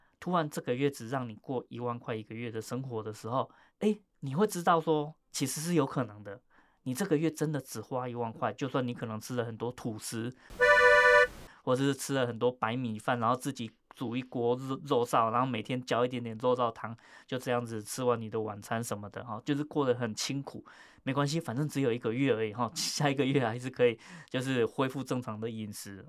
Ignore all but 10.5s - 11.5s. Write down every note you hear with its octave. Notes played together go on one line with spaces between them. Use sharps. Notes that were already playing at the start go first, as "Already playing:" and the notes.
B4 D5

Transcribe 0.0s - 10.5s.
突然这个月只让你过一万块一个月的生活的时候，诶，你会知道说，其实是有可能的。你这个月真的只花一万块，就算你可能吃了很多吐司，